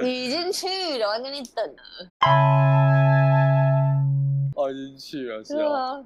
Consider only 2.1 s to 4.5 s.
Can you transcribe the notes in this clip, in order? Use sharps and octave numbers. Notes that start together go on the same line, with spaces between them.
C#3 E5 G#5 A5 B5 C6